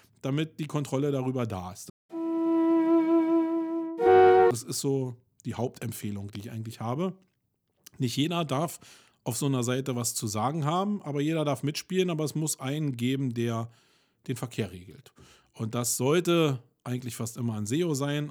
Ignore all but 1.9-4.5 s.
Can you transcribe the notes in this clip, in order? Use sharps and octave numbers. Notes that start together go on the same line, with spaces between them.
E4
F#4 A#4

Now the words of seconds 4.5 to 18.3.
Das ist so die Hauptempfehlung, die ich eigentlich habe. Nicht jeder darf auf so einer Seite was zu sagen haben, aber jeder darf mitspielen, aber es muss einen geben, der den Verkehr regelt. Und das sollte eigentlich fast immer ein SEO sein.